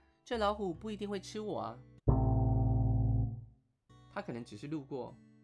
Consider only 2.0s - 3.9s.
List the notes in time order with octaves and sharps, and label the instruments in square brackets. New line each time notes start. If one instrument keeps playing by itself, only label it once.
[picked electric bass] A1 C3